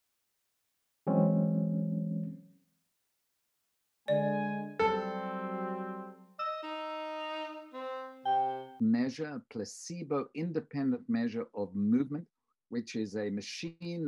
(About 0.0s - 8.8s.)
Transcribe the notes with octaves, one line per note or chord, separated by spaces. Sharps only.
E3 F#3 G#3 C4 C#4
D3 G#3 D5 G#5
F#3 G3 C4 A4
D#5 E6
D#4
C4
C3 G5